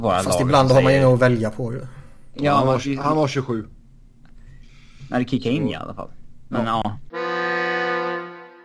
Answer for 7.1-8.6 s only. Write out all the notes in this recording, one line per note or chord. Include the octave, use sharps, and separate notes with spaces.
F3 B3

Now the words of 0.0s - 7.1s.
vara Fast ibland har man ju inget att välja på ju. Ja, han, var, han var 27. När det kickar in i alla fall. Men ja.